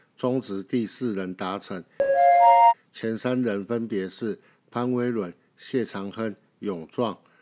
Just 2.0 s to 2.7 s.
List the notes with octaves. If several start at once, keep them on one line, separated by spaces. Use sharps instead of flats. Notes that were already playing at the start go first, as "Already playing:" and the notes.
Already playing: C#5
F5
A#5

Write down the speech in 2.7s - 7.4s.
前三人分别是潘威伦、谢长亨、永壮；